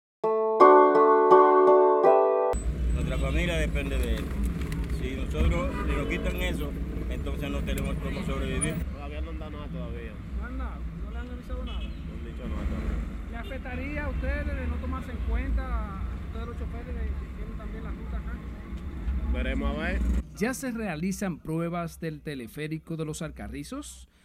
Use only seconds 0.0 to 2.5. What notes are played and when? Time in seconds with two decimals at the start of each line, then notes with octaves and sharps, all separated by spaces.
0.24 A3
0.60 D4 F#4 C5
0.95 A3
1.31 D4 F#4 C5
1.67 D4
2.03 G4 B4 E5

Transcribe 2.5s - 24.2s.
Nuestra familia depende de él. Si nosotros nos quitan eso, entonces no tenemos cómo sobrevivir. Todavía no han dado nada todavía. ¿No han dado? ¿No le han avisado nada? No han dicho nada todavía. ¿Le afectaría a ustedes de no tomarse en cuenta, a ustedes los choferes que tienen también la ruta acá? Veremos a ver. Ya se realizan pruebas del teleférico de los Alcarrizos